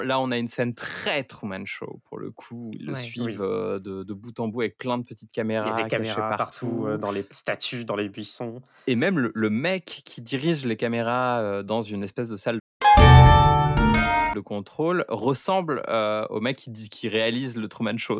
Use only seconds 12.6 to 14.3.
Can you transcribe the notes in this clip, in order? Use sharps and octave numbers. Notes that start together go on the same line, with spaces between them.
C5 G#5
E2 C3 F#4 A4 D5
D3
A3 D4 A#4
D#4 F5